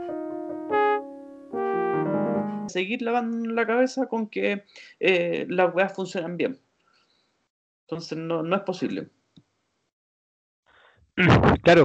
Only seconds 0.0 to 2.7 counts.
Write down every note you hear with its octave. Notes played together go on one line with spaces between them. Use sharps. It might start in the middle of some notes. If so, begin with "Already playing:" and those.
Already playing: F4
D#4
F4
D#4
C#4 G#4
A#3 G4
F3
D#3
G3
G#3
A#3
G#3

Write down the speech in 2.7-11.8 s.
seguir lavando la cabeza con que eh, las weas funcionan bien. Entonces, no, no es posible. Claro,